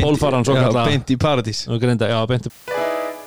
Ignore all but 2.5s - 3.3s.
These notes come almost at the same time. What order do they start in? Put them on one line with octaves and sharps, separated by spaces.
B4 D5 G#4 E4 D#4